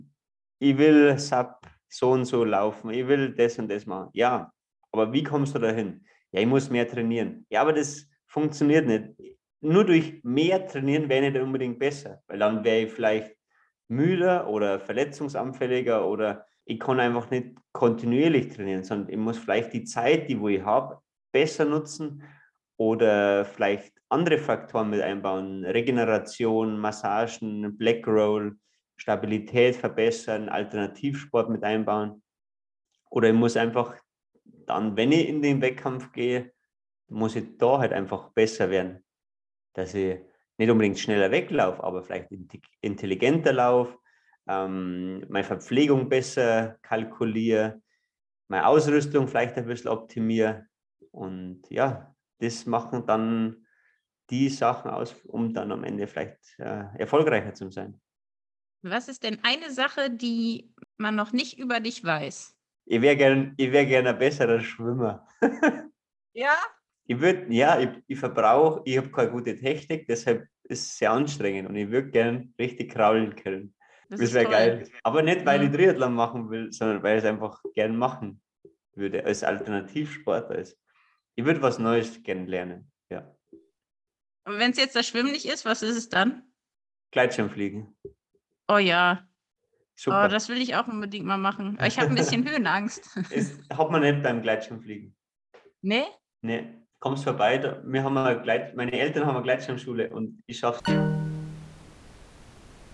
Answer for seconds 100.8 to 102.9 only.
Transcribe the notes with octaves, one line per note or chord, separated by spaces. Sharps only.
D#3 G3 A#5 F#6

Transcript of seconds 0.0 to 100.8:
ich will SAP so und so laufen, ich will das und das machen. Ja, aber wie kommst du dahin? Ja, ich muss mehr trainieren. Ja, aber das funktioniert nicht. Nur durch mehr trainieren wäre nicht unbedingt besser, weil dann wäre ich vielleicht müder oder verletzungsanfälliger oder ich kann einfach nicht kontinuierlich trainieren, sondern ich muss vielleicht die Zeit, die wo ich habe, besser nutzen oder vielleicht andere Faktoren mit einbauen, Regeneration, Massagen, Black Roll, Stabilität verbessern, Alternativsport mit einbauen. Oder ich muss einfach dann, wenn ich in den Wettkampf gehe, muss ich da halt einfach besser werden. Dass ich nicht unbedingt schneller weglaufe, aber vielleicht intelligenter laufe, ähm, meine Verpflegung besser kalkuliere, meine Ausrüstung vielleicht ein bisschen optimiere. Und ja, das machen dann die Sachen aus, um dann am Ende vielleicht äh, erfolgreicher zu sein. Was ist denn eine Sache, die man noch nicht über dich weiß? Ich wäre gerne wär gern ein besserer Schwimmer. ja? Ich würde, ja, ich, ich verbrauche, ich habe keine gute Technik, deshalb ist es sehr anstrengend und ich würde gerne richtig kraulen können. Das, das wäre geil. Aber nicht, weil ich Triathlon machen will, sondern weil ich es einfach gern machen würde, als Alternativsportler. Ist. Ich würde was Neues kennenlernen, ja. Und wenn es jetzt das Schwimmen nicht ist, was ist es dann? Gleitschirmfliegen. Oh ja. Super. Oh, das will ich auch unbedingt mal machen. Ich habe ein bisschen Höhenangst. Ist, hat man nicht beim Gleitschirmfliegen. Nee? Nee. Kommst vorbei, da, wir haben eine Gleit, meine Eltern haben eine Gleitschirmschule und ich schaffe